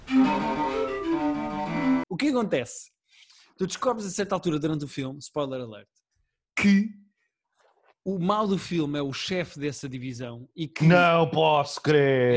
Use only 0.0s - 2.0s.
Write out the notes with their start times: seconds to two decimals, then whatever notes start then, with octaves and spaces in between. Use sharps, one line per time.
0.09 C4
0.16 C3
0.24 D3 G3
0.32 C3
0.40 D3 A3
0.47 C3
0.56 D3
0.63 C3
0.72 A4
0.87 G4
1.03 E4
1.11 D3
1.19 D4
1.34 D3 A3
1.50 D3 G3
1.66 E2 E3 A3
1.75 D4
1.81 C4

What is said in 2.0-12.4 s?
O que acontece? Tu descobres a certa altura durante o filme, spoiler alert, que o mal do filme é o chefe dessa divisão e que Não posso crer.